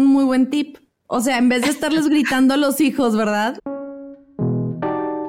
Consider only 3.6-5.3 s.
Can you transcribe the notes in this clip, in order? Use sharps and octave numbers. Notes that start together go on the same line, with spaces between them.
C#4
B2 E3 G#3
D#4 F#4 G4 D5 A5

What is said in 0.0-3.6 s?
un muy buen tip. O sea, en vez de estarles gritando a los hijos, ¿verdad?